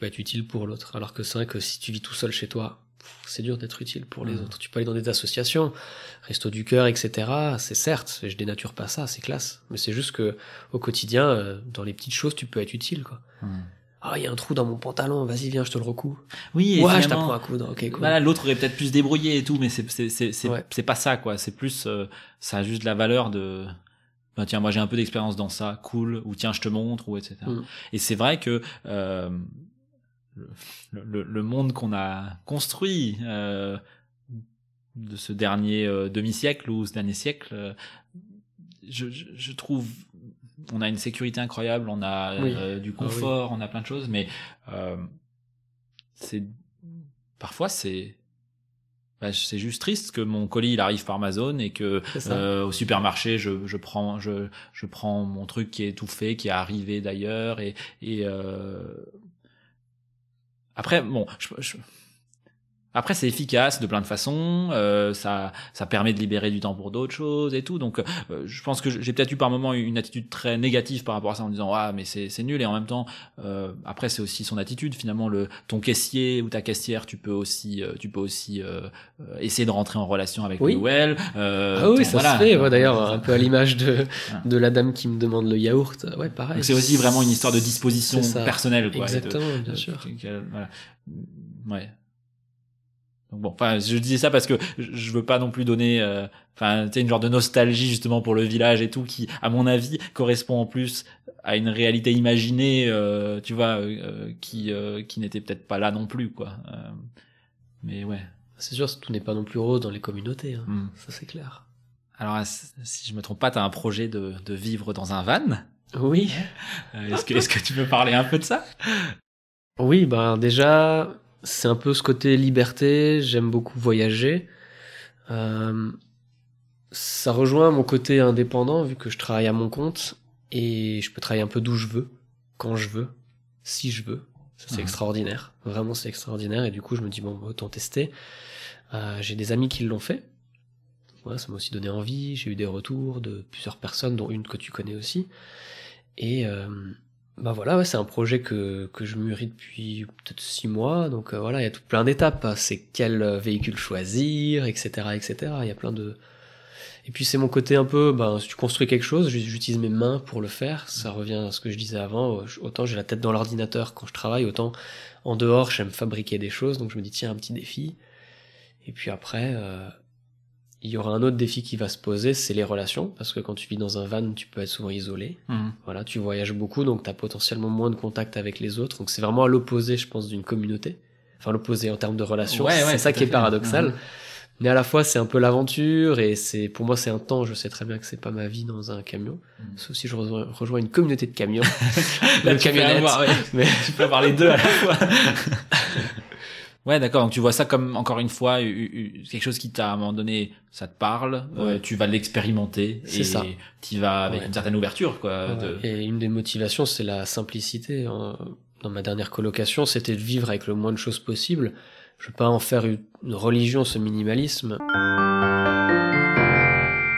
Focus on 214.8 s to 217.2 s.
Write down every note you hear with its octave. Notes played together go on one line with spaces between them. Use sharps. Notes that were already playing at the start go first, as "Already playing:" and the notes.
Already playing: D4
F6
G2 G6
G3 D6
G2 F6
F6
D4 G6
F3 A#6
D3 C7
F1 D7
D7
C7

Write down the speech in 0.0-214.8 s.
être utile pour l'autre. Alors que c'est vrai que si tu vis tout seul chez toi, c'est dur d'être utile pour les mmh. autres. Tu peux aller dans des associations, Resto du cœur, etc. C'est certes, je dénature pas ça, c'est classe. Mais c'est juste que au quotidien, euh, dans les petites choses, tu peux être utile, quoi. Mmh. Ah, il y a un trou dans mon pantalon, vas-y, viens, je te le recouds. Oui, et ouais, je t'apprends un coup. Ok, cool. Voilà, l'autre aurait peut-être plus débrouillé et tout, mais c'est c'est c'est c'est pas ça, quoi. C'est plus, euh, ça a juste la valeur de. Bah, tiens, moi j'ai un peu d'expérience dans ça, cool. Ou tiens, je te montre, ou etc. Mmh. Et c'est vrai que. Euh, le, le, monde qu'on a construit euh, de ce dernier euh, demi-siècle ou ce dernier siècle, euh, je, je, je, trouve on a une sécurité incroyable, on a euh, du ah confort, on a plein de choses, mais c'est parfois c'est bah, c'est juste triste que mon colis il arrive par Amazon et que euh, au supermarché je, je prends je, je prends mon truc qui est tout fait qui est arrivé d'ailleurs et et euh... après bon je, je- après c'est efficace de plein de façons euh, ça ça permet de libérer du temps pour d'autres choses et tout donc euh, je pense que j'ai peut-être eu par moment une attitude très négative par rapport à ça en disant ah mais c'est c'est nul et en même temps euh, après c'est aussi son attitude finalement le ton caissier ou ta caissière tu peux aussi euh, tu peux aussi euh, euh, essayer de rentrer en relation avec Oui. le well euh, ah oui, ça voilà. se fait. Ouais, D'ailleurs, un peu à l'image de, de la dame qui me demande le yaourt. Ouais, pareil. c'est aussi vraiment une histoire de disposition personnelle quoi, et de- Exactement, bien sûr. voilà. ouais donc bon enfin je disais ça parce que je veux pas non plus donner euh, enfin tu sais une genre de nostalgie justement pour le village et tout qui à mon avis correspond en plus à une réalité imaginée euh, tu vois euh, qui euh, qui n'était peut-être pas là non plus quoi Euh, mais ouais C'est sûr, tout n'est pas non plus rose dans les communautés. hein. Hmm. Ça, c'est clair. alors si je me trompe pas t'as un projet de de vivre dans un van? Oui. Euh, est-ce que est-ce que tu peux parler un peu de ça? Oui, ben déjà, c'est un peu ce côté liberté. J'aime beaucoup voyager. Euh, ça rejoint mon côté indépendant vu que je travaille à mon compte et je peux travailler un peu d'où je veux, quand je veux, si je veux. Ça, c'est Mhm. extraordinaire. Vraiment, c'est extraordinaire. Et du coup, je me dis, bon, autant tester. Euh, j'ai des amis qui l'ont fait. Voilà, ça m'a aussi donné envie. J'ai eu des retours de plusieurs personnes, dont une que tu connais aussi. Et euh, bah voilà, c'est un projet que, que je mûris depuis peut-être six mois. Donc euh, voilà, il y a tout plein d'étapes. C'est quel euh, véhicule choisir, etc., etc. Il y a plein de. Et puis c'est mon côté un peu, ben, si tu construis quelque chose, j'utilise mes mains pour le faire. Ça revient à ce que je disais avant. Autant j'ai la tête dans l'ordinateur quand je travaille, autant en dehors j'aime fabriquer des choses. Donc je me dis tiens un petit défi. Et puis après, euh, il y aura un autre défi qui va se poser, c'est les relations, parce que quand tu vis dans un van, tu peux être souvent isolé. Mhm. Voilà, tu voyages beaucoup, donc tu as potentiellement moins de contact avec les autres. Donc c'est vraiment à l'opposé, je pense, d'une communauté. Enfin, l'opposé en termes de relations. Ouais, ouais, c'est ça tout qui est fait. paradoxal. Mhm. Mais à la fois, c'est un peu l'aventure et c'est, pour moi, c'est un temps. Je sais très bien que c'est pas ma vie dans un camion. Mhm. Sauf si je rejoins, rejoins une communauté de camions. Là, Une tu peux camionnette. avoir, ouais. Mais tu peux avoir les deux à la fois. ouais, d'accord. Donc tu vois ça comme encore une fois quelque chose qui t'a à un moment donné, ça te parle. euh, Ouais. tu vas l'expérimenter C'est et ça. tu vas avec Ouais. une certaine ouverture, quoi. de- Et une des motivations, c'est la simplicité. hein. Dans ma dernière colocation, c'était de vivre avec le moins de choses possible. Je veux pas en faire une religion, ce minimalisme,